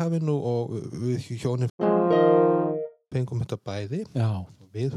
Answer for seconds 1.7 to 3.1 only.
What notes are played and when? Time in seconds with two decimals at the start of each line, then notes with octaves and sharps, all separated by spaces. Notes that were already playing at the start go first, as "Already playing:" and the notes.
1.81 F3 F#3 G#3 C4
2.10 D#3 A#4 D#5 F5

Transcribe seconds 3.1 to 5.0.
fengum þetta bæði. Já, við